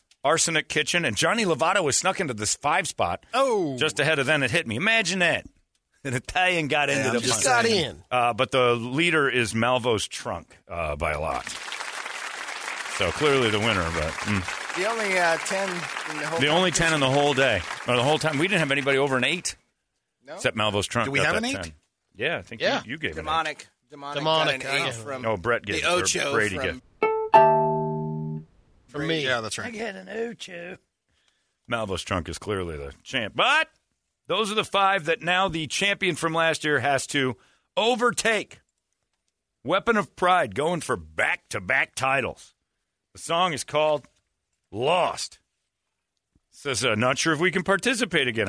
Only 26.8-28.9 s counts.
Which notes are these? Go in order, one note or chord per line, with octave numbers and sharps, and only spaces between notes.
A4
D#2 G4 E5 A5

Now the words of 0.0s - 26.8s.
Arsenic Kitchen and Johnny Lovato was snuck into this five spot. Oh. just ahead of then it hit me. Imagine that an Italian got into I'm the just got in. Uh, but the leader is Malvo's trunk uh, by a lot. So clearly the winner, but mm. The only uh, ten in the whole. the only ten in the whole day or the whole time. We didn't have anybody over an eight No? except Malvo's trunk. Do we have that an eight? 10. Yeah, I think Yeah. you, you gave demonic. Demonic. Demonic, got an eight from it. Oh, Brett gave the it. Ocho Brady from gave.